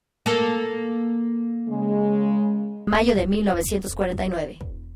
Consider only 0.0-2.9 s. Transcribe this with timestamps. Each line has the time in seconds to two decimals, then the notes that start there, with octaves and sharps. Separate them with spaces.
0.26 A#3 A4
1.69 C#3 G#3